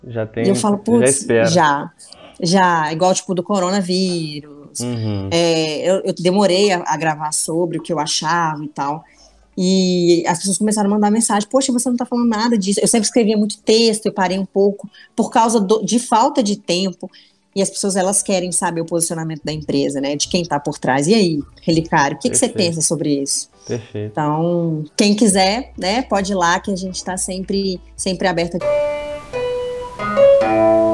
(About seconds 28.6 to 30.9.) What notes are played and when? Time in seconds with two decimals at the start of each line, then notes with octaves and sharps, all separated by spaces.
28.61 D4
29.33 B4
29.99 G#3
30.17 C#5
30.41 A2